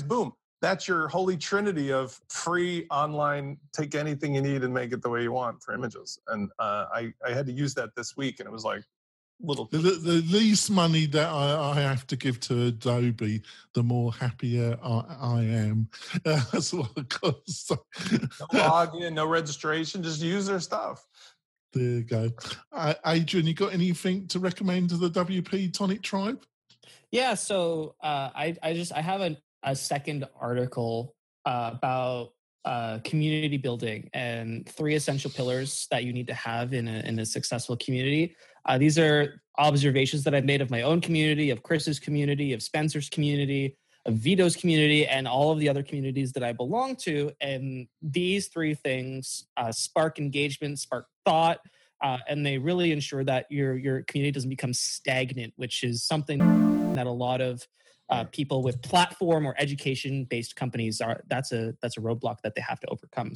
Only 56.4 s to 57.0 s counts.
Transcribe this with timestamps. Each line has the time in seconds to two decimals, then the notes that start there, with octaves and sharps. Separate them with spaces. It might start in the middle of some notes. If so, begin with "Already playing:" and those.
Already playing: F3 A3 D4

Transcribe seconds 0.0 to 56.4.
Boom. That's your holy trinity of free online, take anything you need and make it the way you want for images. And uh, I, I had to use that this week, and it was like little. The, the least money that I, I have to give to Adobe, the more happier I, I am. that's what it costs. No login, no registration, just use their stuff. There you go. Uh, Adrian, you got anything to recommend to the WP Tonic tribe? Yeah, so uh, I I just I have a, a second article uh, about uh, community building and three essential pillars that you need to have in a, in a successful community. Uh, these are observations that I've made of my own community, of Chris's community, of Spencer's community, of Vito's community, and all of the other communities that I belong to. And these three things uh, spark engagement, spark thought, uh, and they really ensure that your your community doesn't become stagnant, which is something